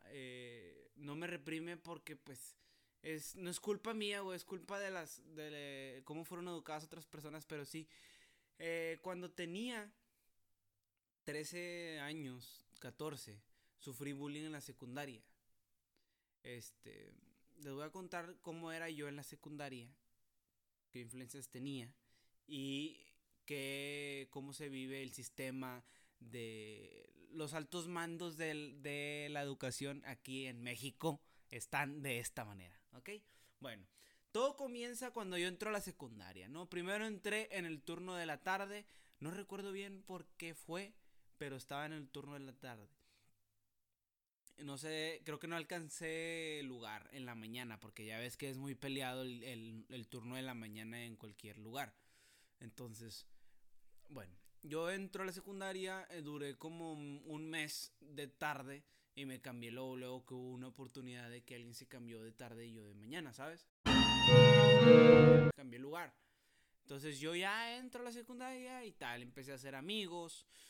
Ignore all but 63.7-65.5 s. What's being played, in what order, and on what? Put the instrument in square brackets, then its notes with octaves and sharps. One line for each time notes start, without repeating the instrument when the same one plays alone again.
[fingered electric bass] C2 A3 C4 [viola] A#5
[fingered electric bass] B2 D3 A3 [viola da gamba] G#3 [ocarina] B4
[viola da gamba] D#3 [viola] A#3
[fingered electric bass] G#1 D3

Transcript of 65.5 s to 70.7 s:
Cambié lugar. Entonces yo ya entro a la secundaria y tal, empecé a hacer amigos,